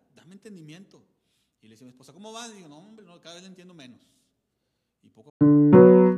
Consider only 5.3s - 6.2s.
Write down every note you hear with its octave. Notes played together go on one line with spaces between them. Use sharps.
D3
F#3 B3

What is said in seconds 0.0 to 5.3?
dame entendimiento. Y le decía a mi esposa, ¿cómo va? Y digo, no, hombre, no, cada vez le entiendo menos. Y poco